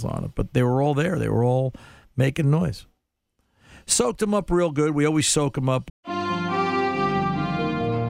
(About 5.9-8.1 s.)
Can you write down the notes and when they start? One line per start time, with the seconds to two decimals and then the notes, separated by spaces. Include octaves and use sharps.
6.07 G2 F4
6.29 F3
6.51 C4 G4
6.72 F4
6.94 G1 G4
7.15 F2
7.37 D#3 F4
7.58 A#3
7.80 A#2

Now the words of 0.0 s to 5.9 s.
on it. But they were all there. They were all making noise soaked them up real good. We always soak them up.